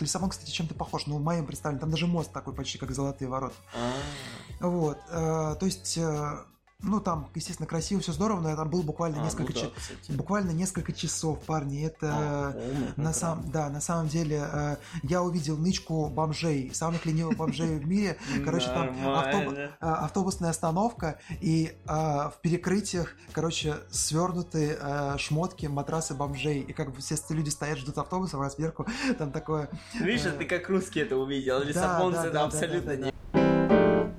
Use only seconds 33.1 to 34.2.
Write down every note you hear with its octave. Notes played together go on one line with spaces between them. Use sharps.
E3 G3 C4
G#2 F3 A3 D4 G4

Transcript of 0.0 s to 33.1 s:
Лиссабон, кстати, чем-то похож. Ну, в моем представлении, там даже мост такой почти как золотые ворота. А, Вот, э, то есть, э, ну, там, естественно, красиво, все здорово, но я там был буквально а, несколько ну да, часов. кстати. Буквально несколько часов, парни. Это А, полный на самом, да, на самом деле э, я увидел нычку бомжей, самых ленивых бомжей в мире. Короче, там автобус, а, автобусная остановка, и а, в перекрытиях, короче, свернуты а, шмотки, матрасы бомжей. И как бы все люди стоят, ждут автобуса, а сверху там такое... Видишь, э, ты как русский это увидел, да, лиссабонцы да, это да, абсолютно да, да,